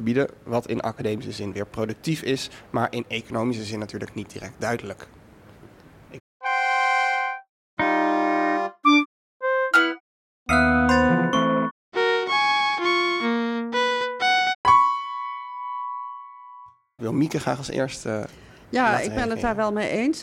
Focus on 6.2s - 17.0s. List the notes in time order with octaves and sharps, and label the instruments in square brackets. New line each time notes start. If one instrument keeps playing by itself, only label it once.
[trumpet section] C5 F#5 G5 C6
[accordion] G3 F4 [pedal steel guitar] D#4
[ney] D4 [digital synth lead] D6
[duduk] C5
[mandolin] B3 F#5 F6 [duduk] E4
[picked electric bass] D#2 [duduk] B3 [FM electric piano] E5 F5 D#6 [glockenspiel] F#6 C#7
[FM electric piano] C5 [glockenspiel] B5 A6
[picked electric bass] C#3 E3 F3
[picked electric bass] E3 A3 C4 [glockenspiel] C#6
[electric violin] F#4 A#4
G#5 C#6
F4 C#6
A#3
B4
F#5
[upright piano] B5 C#6